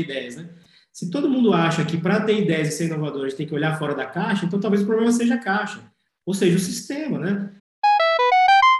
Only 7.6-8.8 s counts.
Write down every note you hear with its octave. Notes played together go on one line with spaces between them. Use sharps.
G#5
E5
B4
F#5
G5
C6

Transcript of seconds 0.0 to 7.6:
ideias, né? Se todo mundo acha que para ter ideias e ser inovador a gente tem que olhar fora da caixa, então talvez o problema seja a caixa, ou seja, o sistema, né?